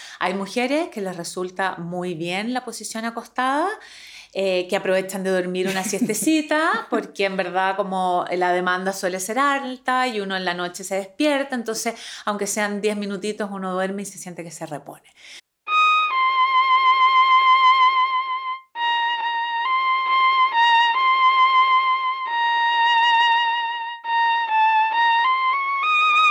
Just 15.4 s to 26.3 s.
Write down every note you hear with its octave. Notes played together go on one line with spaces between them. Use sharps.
D#6
C6
A#5
A#5
C6
C6
A#5
C6
A#5
A#5
A5
A#5
C6
C#6
D#6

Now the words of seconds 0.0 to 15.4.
Hay mujeres que les resulta muy bien la posición acostada, eh, que aprovechan de dormir una siestecita, porque en verdad como la demanda suele ser alta y uno en la noche se despierta, entonces aunque sean 10 minutitos uno duerme y se siente que se repone.